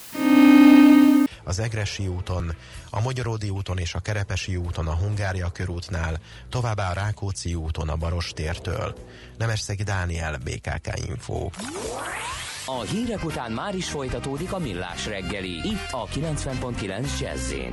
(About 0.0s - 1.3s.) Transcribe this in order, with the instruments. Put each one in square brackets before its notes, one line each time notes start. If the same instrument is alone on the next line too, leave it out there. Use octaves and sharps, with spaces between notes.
[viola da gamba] C4 D4 D#4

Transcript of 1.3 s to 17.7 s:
az Egresi úton, a Magyaródi úton és a Kerepesi úton a Hungária körútnál, továbbá a Rákóczi úton a Barostértől. Nemesszegi Dániel, BKK Info. A hírek után már is folytatódik a millás reggeli. Itt a 90.9 jazz